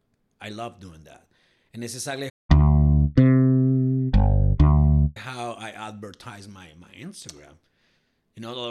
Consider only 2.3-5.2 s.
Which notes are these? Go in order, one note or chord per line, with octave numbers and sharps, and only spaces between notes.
D2
C3
G1
D2